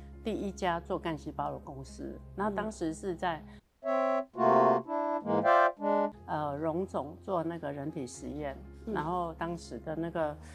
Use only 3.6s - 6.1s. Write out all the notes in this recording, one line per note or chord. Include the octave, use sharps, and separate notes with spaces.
C4 C#5 E5
C3 A3 A#3 F4 F#4
D4 E4
G#2 E3 G#3 A#3
F4 C5 D5 E5 F5 G5
G#3 D4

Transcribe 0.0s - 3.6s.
第一家做干细胞的公司，然后当时是在